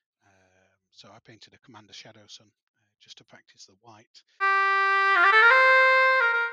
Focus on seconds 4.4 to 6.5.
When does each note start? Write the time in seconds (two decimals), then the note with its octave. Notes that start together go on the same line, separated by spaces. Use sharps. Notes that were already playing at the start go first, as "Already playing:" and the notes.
Already playing: G4
5.16 F4
5.24 G4
5.33 A4
5.42 A#4
5.51 C5
6.21 A#4
6.33 A#4